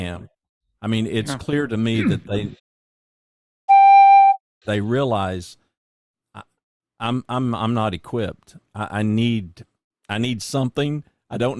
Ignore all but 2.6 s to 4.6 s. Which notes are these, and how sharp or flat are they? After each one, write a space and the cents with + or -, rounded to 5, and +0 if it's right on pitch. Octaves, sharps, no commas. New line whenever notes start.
G5 +15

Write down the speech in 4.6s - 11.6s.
they realize I, am I'm I'm not equipped. I, I need I need something. I don't